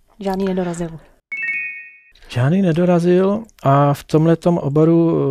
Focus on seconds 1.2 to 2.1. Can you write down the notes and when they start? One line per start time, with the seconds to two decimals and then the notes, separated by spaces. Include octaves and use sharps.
1.32 C#7
1.37 E7
1.43 A#6
1.48 C#7
1.53 D#7